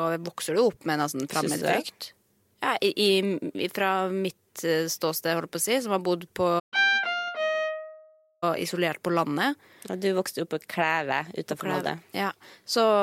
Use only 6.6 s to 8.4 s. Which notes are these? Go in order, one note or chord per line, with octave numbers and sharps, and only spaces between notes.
G5
F5
D#5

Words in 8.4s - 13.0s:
isolert på landet. Ja, Du vokste opp på Klæve utenfor Molde. Ja, så,